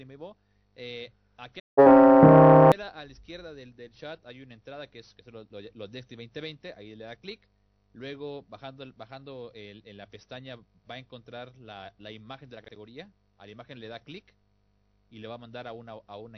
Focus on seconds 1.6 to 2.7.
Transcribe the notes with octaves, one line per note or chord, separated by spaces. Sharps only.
C#3
C3 C#4
D#3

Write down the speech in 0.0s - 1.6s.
Anime. Eh, aquí